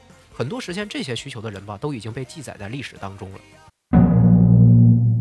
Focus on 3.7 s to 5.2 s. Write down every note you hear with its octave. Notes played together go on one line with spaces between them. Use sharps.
A#2 F3 F#3 B3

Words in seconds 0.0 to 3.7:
很多实现这些需求的人吧，都已经被记载在历史当中了。